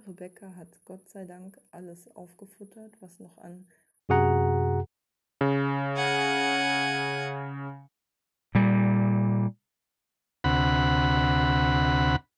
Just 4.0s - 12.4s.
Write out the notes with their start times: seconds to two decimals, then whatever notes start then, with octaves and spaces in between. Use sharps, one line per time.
4.09 F#2 C3 F#4 G#4 F#5 A#5
5.41 C#3
5.96 F#5 G#5
8.55 A#2 G3
10.44 D2 C3 F#5 B5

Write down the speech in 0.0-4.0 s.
Rebecca hat Gott sei Dank alles aufgefuttert, was noch an